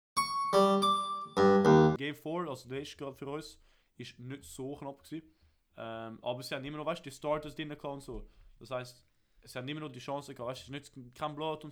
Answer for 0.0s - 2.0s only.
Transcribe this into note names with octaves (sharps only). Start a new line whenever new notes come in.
C#6
G3
D6
G2
D#2